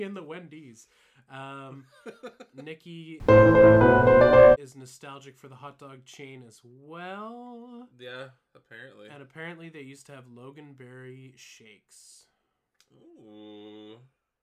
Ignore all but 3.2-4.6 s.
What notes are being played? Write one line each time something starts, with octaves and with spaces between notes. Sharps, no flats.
A2 C5
E3
C5
A2
B2 B4
B2
C5
B2
D5
B2 C5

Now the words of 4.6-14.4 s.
is nostalgic for the hot dog chain as well. Yeah, apparently. And apparently they used to have Loganberry shakes. Ooh.